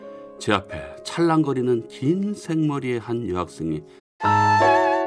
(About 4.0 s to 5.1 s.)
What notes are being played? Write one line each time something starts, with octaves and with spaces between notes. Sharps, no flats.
G#2 A5 A#5 E6
E4 F#4 C#5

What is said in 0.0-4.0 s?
제 앞에 찰랑거리는 긴 생머리의 한 여학생이